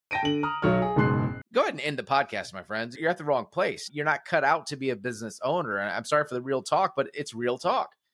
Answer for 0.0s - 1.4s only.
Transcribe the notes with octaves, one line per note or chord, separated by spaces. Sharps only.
G5 A5 A#6 D7 D#7
D3 F#7
A#5 D#6 F6
B1 F#3 C#5 F6
G#4
F#1 G#2 B2 C6 F#6 C7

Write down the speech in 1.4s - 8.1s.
Go ahead and end the podcast, my friends. You're at the wrong place. You're not cut out to be a business owner. And I'm sorry for the real talk, but it's real talk.